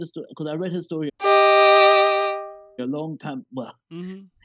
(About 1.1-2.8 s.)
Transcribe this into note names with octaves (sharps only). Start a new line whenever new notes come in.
G4 D#5